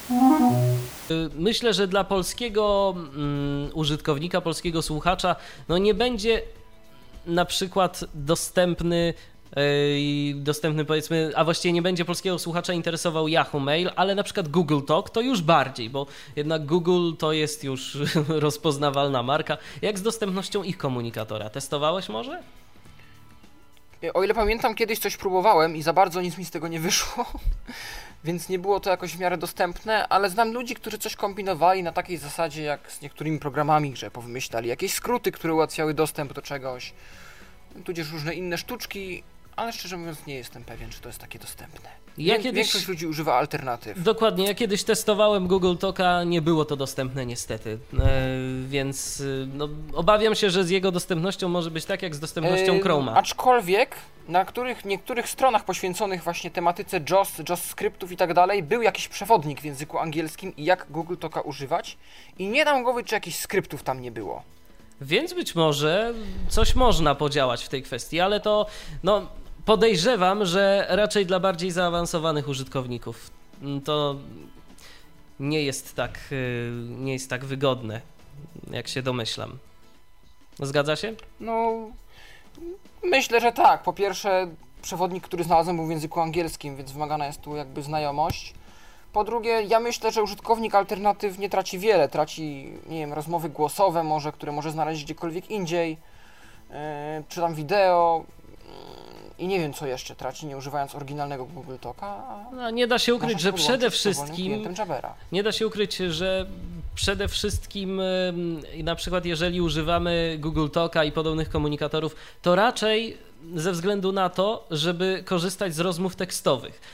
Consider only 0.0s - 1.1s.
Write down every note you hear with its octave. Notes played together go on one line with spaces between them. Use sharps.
B3
C4
D#4
B3
B2